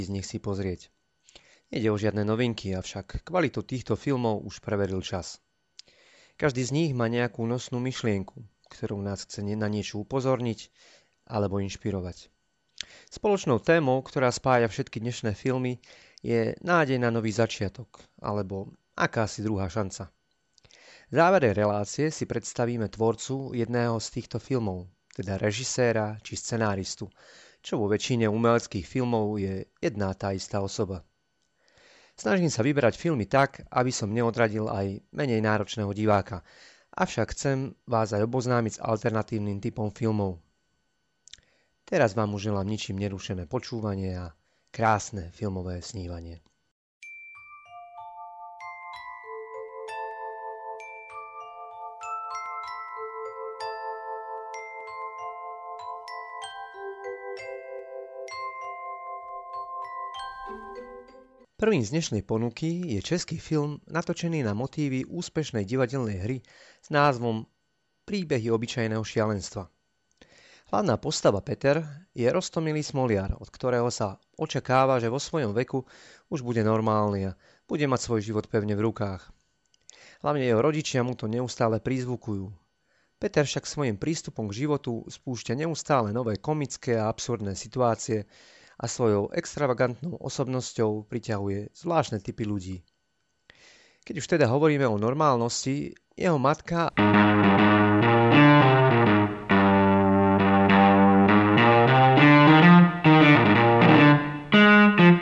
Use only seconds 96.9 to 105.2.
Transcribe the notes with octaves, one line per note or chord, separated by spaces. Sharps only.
G#2
G#2
G2
G#2
A#2
D3
C3
A#2
G#2
G2
G2
G2
G#2
A#2
C3
D3
D#3
F3
D#3
D3
A#2
G#2
A#2
F3
D#3
D3
G#3
F3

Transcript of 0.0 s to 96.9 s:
z nich si pozrieť. Nede o žiadne novinky, avšak kvalitu týchto filmov už preveril čas. Každý z nich má nejakú nosnú myšlienku, ktorou nás chce na niečo upozorniť alebo inšpirovať. Spoločnou témou, ktorá spája všetky dnešné filmy, je nádej na nový začiatok, alebo akási druhá šanca. V závere relácie si predstavíme tvorcu jedného z týchto filmov, teda režiséra či scenáristu, čo vo väčšine umeleckých filmov je jedna tá istá osoba. Snažím sa vyberať filmy tak, aby som neodradil aj menej náročného diváka, avšak chcem vás aj oboznámiť s alternatívnym typom filmov, Teraz vám už želám ničím nerušené počúvanie a krásne filmové snívanie. Prvým z dnešnej ponuky je český film natočený na motívy úspešnej divadelnej hry s názvom Príbehy obyčajného šialenstva– Hlavná postava Peter je roztomilý smoliar, od ktorého sa očakáva, že vo svojom veku už bude normálny a bude mať svoj život pevne v rukách. Hlavne jeho rodičia mu to neustále prizvukujú. Peter však svojim prístupom k životu spúšťa neustále nové komické a absurdné situácie a svojou extravagantnou osobnosťou priťahuje zvláštne typy ľudí. Keď už teda hovoríme o normálnosti, jeho matka